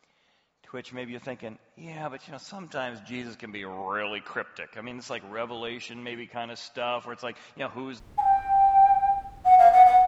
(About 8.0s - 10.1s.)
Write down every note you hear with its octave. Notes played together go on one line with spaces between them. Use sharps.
G#5
G5
F#5
F5
F#5
F#5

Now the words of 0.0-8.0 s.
which maybe you're thinking, yeah, but you know, sometimes Jesus can be really cryptic. I mean, it's like revelation maybe kind of stuff where it's like, you know, who's